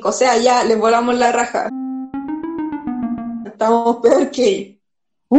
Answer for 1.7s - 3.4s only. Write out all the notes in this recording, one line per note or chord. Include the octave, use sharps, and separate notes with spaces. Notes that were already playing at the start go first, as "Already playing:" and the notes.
Already playing: C4
C#4
D#4
E4
D#4
D4
B3
A#3
A#3